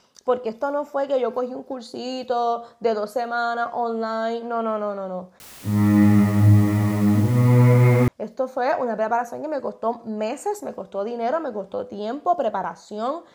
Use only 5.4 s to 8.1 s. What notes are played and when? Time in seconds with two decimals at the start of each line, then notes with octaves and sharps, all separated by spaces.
5.65 G#2
6.44 G#2
7.22 B2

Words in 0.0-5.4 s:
Porque esto no fue que yo cogí un cursito de dos semanas online. No, no, no, no, no.